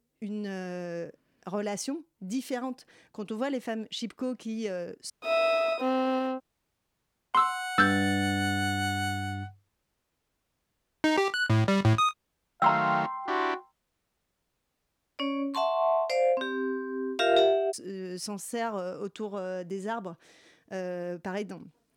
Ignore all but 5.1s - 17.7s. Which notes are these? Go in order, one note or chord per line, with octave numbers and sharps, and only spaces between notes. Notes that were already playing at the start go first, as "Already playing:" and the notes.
E5 D#6
C4
F#5 C6 E6
G2 E6 F#6 G6 A6
D#4
G4
F#6
A2
G3
A2
D#6
D#3 F#3 A3 F5 G5 A#5 C6 E6
D4 E4 F#4 G4
C#4 C#5 D5
E5 F#5 A5 C6 C#6
C5 D5 F5
C4 G4
F4 G4 A#4 E5 F5
G4 E5 F#5